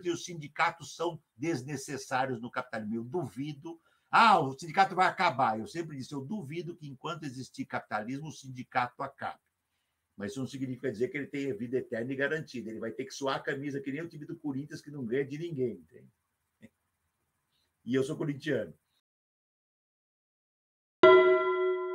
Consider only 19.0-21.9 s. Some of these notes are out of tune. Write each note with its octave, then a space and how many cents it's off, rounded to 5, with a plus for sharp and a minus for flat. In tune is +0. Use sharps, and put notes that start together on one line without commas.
F#4 -10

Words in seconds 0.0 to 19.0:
que os sindicatos são desnecessários no capitalismo. Eu duvido. Ah, o sindicato vai acabar. Eu sempre disse, eu duvido que enquanto existir capitalismo, o sindicato acabe. Mas isso não significa dizer que ele tem vida eterna e garantida. Ele vai ter que suar a camisa, que nem o time do Corinthians, que não ganha de ninguém. Entende? E eu sou corintiano,